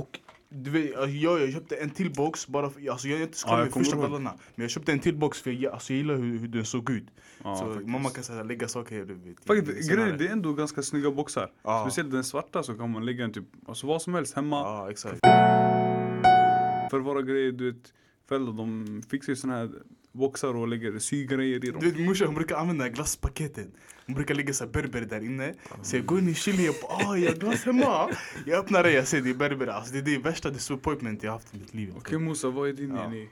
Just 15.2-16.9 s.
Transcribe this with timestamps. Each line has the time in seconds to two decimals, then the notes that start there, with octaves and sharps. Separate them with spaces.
15.23 B2 F#3 A3 F#5
16.24 F#5